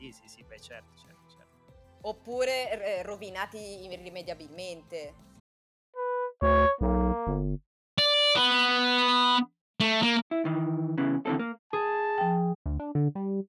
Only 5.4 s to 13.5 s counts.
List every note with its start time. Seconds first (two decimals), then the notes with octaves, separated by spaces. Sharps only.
5.96 B4
6.42 D2 C#5
6.81 B1 A#3
7.27 G1
7.98 D5
8.36 B3
9.80 A3
10.03 A#3
10.31 E4
10.45 D#3 E3
10.98 C#3 E3 B3
11.26 D3 E3 C4 A4
11.39 A#3
11.73 G#4 A5
12.18 F3 G5
12.66 D2
12.79 D4
12.95 D3
13.15 G3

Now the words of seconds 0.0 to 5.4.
Sì, sì, sì, beh certo, certo, certo. Oppure eh, rovinati irrimediabilmente.